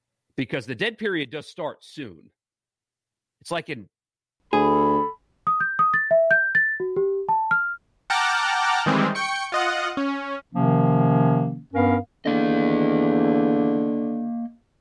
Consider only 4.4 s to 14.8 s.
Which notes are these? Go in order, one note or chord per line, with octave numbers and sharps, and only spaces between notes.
D2 G#4 A4 B5
D#6
G6
D#6
A6
E5
G6
A6
F#4
G4
A5
F6
F#5 G5 A5 A#5 D6 F6
D#3 E3 G3 G#3 C4
G5 C#6 C#7
F4 D#5 F#5
C#4
C3 D#3 F3 A#3 C#4
G2 B3 C#4 A#4 F5
E2 D3 A#3 D#5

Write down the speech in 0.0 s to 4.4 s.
because the dead period does start soon. It's like in